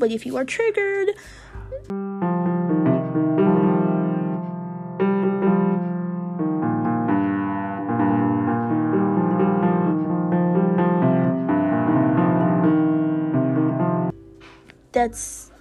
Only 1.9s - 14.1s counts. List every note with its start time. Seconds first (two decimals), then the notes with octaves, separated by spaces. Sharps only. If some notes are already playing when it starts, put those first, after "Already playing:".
Already playing: G3
2.22 F3
2.46 F3
2.69 D#3
2.86 C3
2.92 D#3
3.15 D#3
3.38 G3
3.46 F3
3.55 D#3
3.63 F3
5.00 G3
5.23 G3
5.42 G3
5.46 F3
6.39 D#3
6.62 A#2
6.85 A#2
7.08 G2
7.78 G2
7.89 A#2
7.99 G2
8.10 A#2
8.20 G2
8.47 A#2
8.70 D#3
8.93 G3
9.16 F3
9.31 F3
9.39 G3
9.63 F3
9.86 D#3
10.04 D#3
10.10 F3
10.32 F3
10.55 G3
10.78 F3
11.02 C3
11.24 C3
11.49 G2
11.72 A#2
11.87 D#3
11.94 C3
12.17 F3
12.41 F3
12.64 D#3
13.34 C3
13.56 D#3
13.69 D#3
13.79 F3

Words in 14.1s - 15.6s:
that's